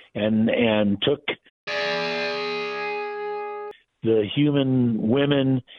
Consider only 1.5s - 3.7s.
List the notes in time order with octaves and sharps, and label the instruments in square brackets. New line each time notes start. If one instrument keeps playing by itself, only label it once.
[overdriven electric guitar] G#4 D5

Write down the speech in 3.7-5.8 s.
the human women